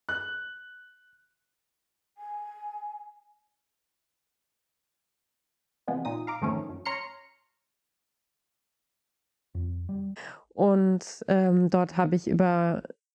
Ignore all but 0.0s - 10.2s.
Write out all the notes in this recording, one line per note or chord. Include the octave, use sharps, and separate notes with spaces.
F#6
G#5
C3 E3 F3 G#3 B3
A#2 D#4 D#6
F5 A#5 D6
F2 G#2 D#3 F3 A3 C#4
F#2
C#5 A#5 C6 F6 C#7
F2
G3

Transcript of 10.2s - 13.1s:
Und ähm, dort habe ich über